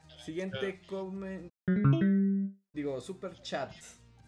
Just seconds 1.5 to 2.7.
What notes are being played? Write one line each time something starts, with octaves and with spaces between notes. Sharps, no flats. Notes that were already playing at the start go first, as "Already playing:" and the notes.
F#3
G#3
C#3
E4
G3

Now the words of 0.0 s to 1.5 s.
Siguiente comen,